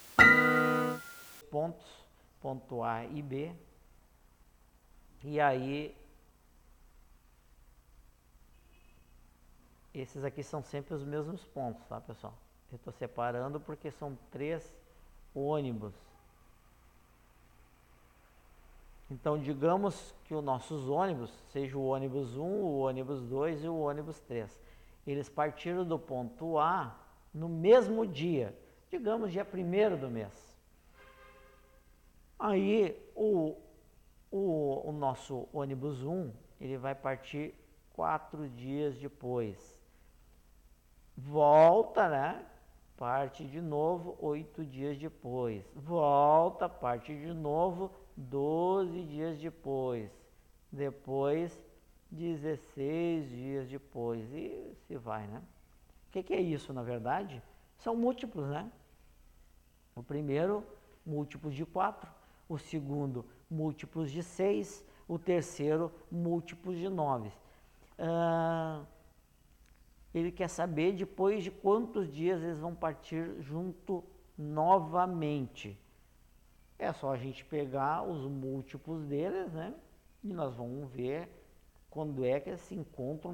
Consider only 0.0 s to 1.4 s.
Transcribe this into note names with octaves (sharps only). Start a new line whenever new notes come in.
D#3 B3 F6 A#6 B6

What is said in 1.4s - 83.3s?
pontos, ponto A e B. E aí, esses aqui são sempre os mesmos pontos, tá, pessoal? Eu estou separando porque são três ônibus. Então, digamos que os nossos ônibus, seja o ônibus 1, o ônibus 2 e o ônibus 3, eles partiram do ponto A no mesmo dia, digamos dia 1 do mês. Aí, o, o, o nosso ônibus 1, ele vai partir quatro dias depois. Volta, né? Parte de novo oito dias depois. Volta, parte de novo doze dias depois. Depois 16 dias depois. E se vai, né? O que, que é isso, na verdade? São múltiplos, né? O primeiro, múltiplos de 4. O segundo, múltiplos de 6. O terceiro, múltiplos de 9. Ah, ele quer saber depois de quantos dias eles vão partir junto novamente. É só a gente pegar os múltiplos deles, né? E nós vamos ver quando é que eles se encontram